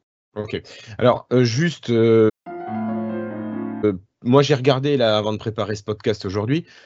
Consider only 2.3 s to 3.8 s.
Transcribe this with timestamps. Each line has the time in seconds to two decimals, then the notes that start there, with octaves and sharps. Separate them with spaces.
2.46 F3 F5
2.60 F#5
2.67 A2
2.74 F5
2.88 F3 C#5
3.09 F3 C5
3.30 A2 D#4
3.52 F3 C#4